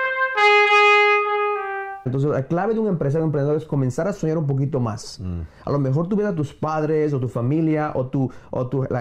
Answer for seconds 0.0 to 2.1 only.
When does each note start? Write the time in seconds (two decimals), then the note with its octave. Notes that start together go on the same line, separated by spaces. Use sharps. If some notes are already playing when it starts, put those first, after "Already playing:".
Already playing: C5
0.36 G#4
0.66 G#4
1.26 G#4
1.56 G4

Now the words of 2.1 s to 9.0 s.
Entonces la clave de un empresario emprendedor es comenzar a soñar un poquito más. Mm. A lo mejor tú ves a tus padres o tu familia o, tu, o tu,